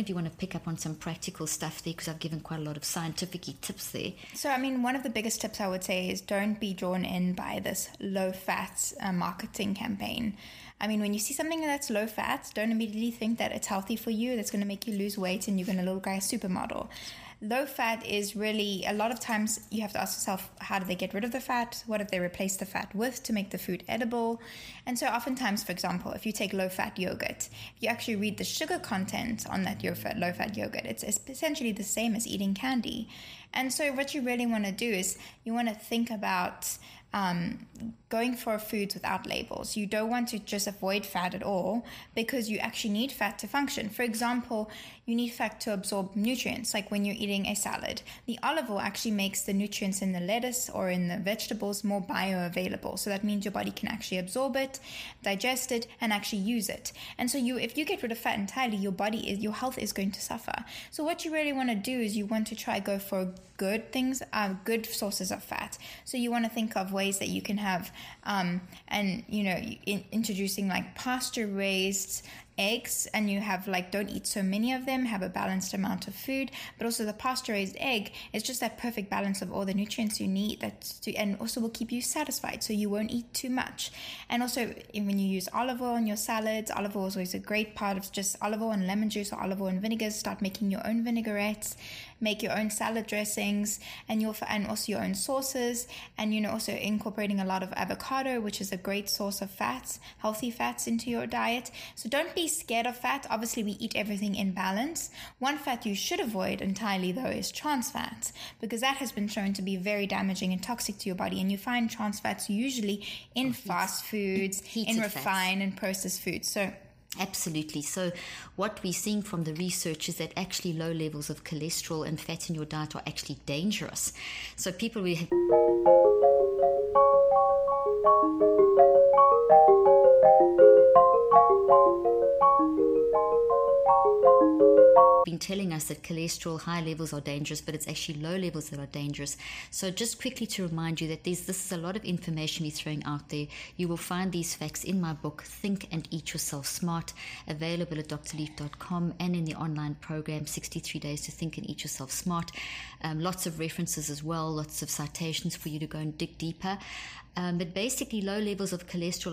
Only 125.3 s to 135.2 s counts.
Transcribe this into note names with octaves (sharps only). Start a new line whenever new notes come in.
F4
A#4 D#5 G#5
F4
C5 D#5 G#5
G#4
C#5 F5
G4
C#5 F5
G#4
C#5 G#5 C#6
C#5
G5 C#6
C#5
G#5 C#6
G#4
D#5 G#5 C#6
D#4
G#4 D#5
G4
C#5 F5
C#5
G#5 C#6
A#4
D#5 G5
G4
C#5 G#5
C5
D#5 G5
F4
G#4 C5
C5
F5 C6
A#4
F5 G#5 C#6
G4
C#5 F5 G#5 C6
F4
A#4 F5
C#5
G#5 C#6
D#4
G4 A#4
A#4
D#5 G#5 C6
A#4
C#5 F5 C6
C#5
G5 A#5 C#6
G#4
C5 F5 C6
D#4
G#4 C#5
C5
F5 A#5 C#6